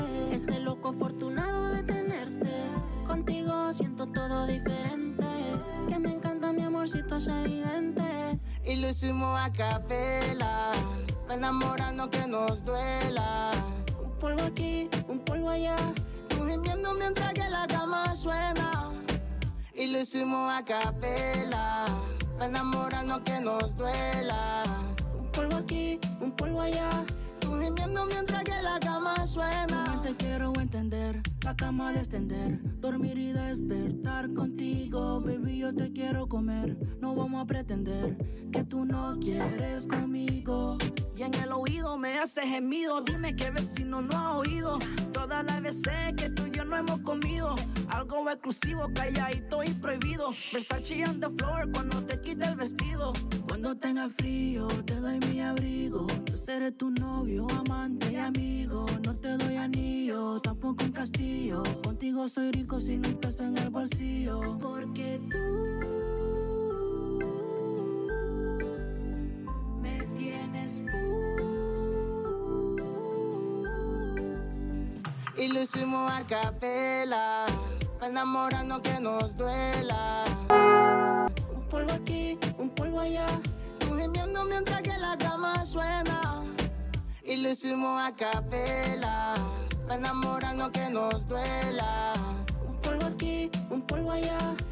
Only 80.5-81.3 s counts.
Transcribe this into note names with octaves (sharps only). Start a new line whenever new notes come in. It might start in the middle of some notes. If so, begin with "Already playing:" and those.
Already playing: B2 G#3 B3 G#4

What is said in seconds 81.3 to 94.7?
Un polvo aquí, un polvo allá Tú gimiendo mientras que la cama suena. Y lo hicimos a capela. Pa' enamorarnos que nos duela. Un polvo aquí, un polvo allá